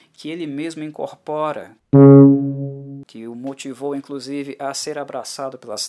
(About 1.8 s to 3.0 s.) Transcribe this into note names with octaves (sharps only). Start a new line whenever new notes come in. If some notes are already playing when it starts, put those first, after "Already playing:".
C#3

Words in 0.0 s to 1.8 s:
que ele mesmo incorpora,